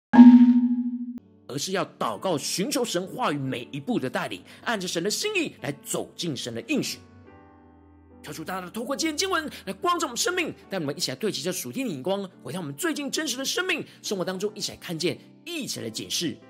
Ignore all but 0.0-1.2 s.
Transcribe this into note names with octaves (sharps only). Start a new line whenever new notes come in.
A#3 B3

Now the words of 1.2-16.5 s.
而是要祷告，寻求神话语每一步的带领，按着神的心意来走进神的应许。求主大大的透过今天经文来光照我们生命，带我们一起来对齐这属天的眼光，回到我们最近真实的生命生活当中，一起来看见，一起来检视。